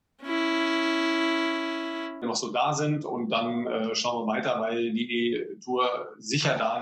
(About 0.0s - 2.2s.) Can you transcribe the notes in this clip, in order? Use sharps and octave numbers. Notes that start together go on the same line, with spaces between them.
C#4 E4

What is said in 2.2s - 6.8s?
noch so da sind und dann äh, schauen wir weiter, weil die Tour sicher da